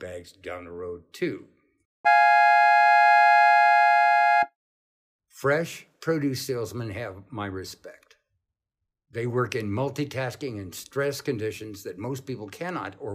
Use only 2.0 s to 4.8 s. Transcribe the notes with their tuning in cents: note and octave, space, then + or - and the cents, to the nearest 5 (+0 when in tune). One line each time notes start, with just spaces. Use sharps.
F5 +0 G#5 +0